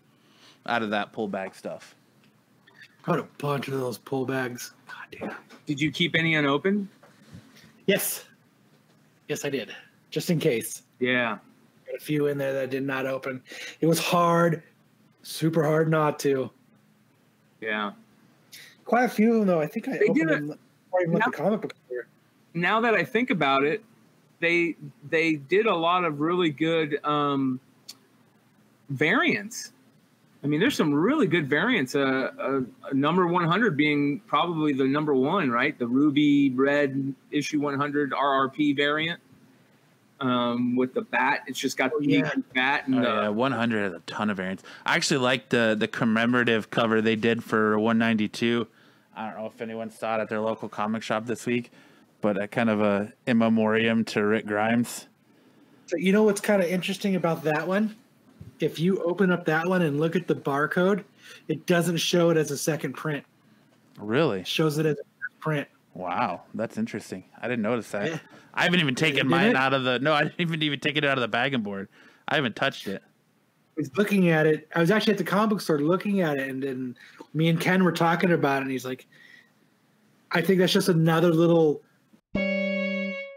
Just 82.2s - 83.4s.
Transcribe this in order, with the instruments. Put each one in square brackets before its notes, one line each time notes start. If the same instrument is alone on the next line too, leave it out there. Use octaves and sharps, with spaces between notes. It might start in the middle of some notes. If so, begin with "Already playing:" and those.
[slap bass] G3 [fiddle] C#5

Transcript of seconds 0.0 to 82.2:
Out of that pull bag stuff. Got a bunch of those pull bags. God damn. Did you keep any unopened? Yes. Yes, I did. Just in case. Yeah. Got a few in there that did not open. It was hard, super hard not to. Yeah. Quite a few of them, though. I think I They opened did it- them before even Now- the comic book here. now that I think about it, they they did a lot of really good um, variants. I mean, there's some really good variants. Uh, uh, number 100 being probably the number one, right? The ruby red issue 100 RRP variant um, with the bat. It's just got the yeah. bat and Oh, the, yeah, 100 has a ton of variants. I actually like the the commemorative cover they did for 192. I don't know if anyone saw it at their local comic shop this week, but a kind of a in memoriam to Rick Grimes. So you know what's kind of interesting about that one? If you open up that one and look at the barcode, it doesn't show it as a second print. Really? It shows it as a print. Wow, that's interesting. I didn't notice that. Yeah. I haven't even taken mine it? out of the. No, I didn't even even take it out of the bag and board. I haven't touched it. Was looking at it. I was actually at the comic book store looking at it, and then me and Ken were talking about it, and he's like, "I think that's just another little,